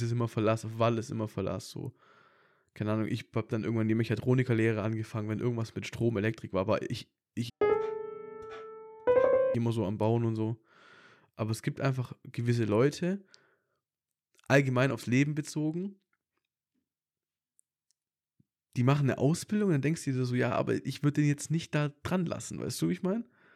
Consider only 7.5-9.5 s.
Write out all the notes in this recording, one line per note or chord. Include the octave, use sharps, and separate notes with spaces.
G#4
A4
B4
C5
C#5
C5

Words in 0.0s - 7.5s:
ist immer Verlass, auf Wall ist immer Verlass, so. Keine Ahnung, ich hab dann irgendwann die Mechatronikerlehre angefangen, wenn irgendwas mit Strom, Elektrik war, war ich, ich